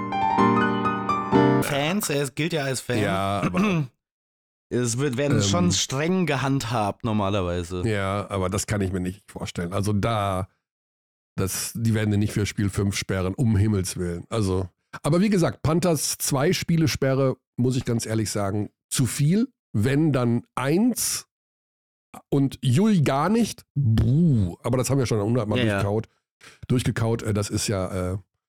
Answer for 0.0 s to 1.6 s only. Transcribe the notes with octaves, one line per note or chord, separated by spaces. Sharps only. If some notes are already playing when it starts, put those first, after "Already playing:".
Already playing: A#2 G3 D4 C6
G5
A5
A#5
A#2 G3 D4 C6
D#6
F#6
D#6
D6
C3 G3 A#3 D4 A5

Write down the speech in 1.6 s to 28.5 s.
Fans, er gilt ja als Fan. Ja, aber. Es wird, werden ähm, schon streng gehandhabt normalerweise. Ja, aber das kann ich mir nicht vorstellen. Also da, das, die werden nicht für Spiel 5 sperren, um Himmels Willen. Also, aber wie gesagt, Panthers zwei Spiele Sperre, muss ich ganz ehrlich sagen, zu viel. Wenn dann eins und Jul gar nicht, buh. Aber das haben wir schon hundertmal ja, durchgekaut. Ja. Durchgekaut, äh, das ist ja, äh,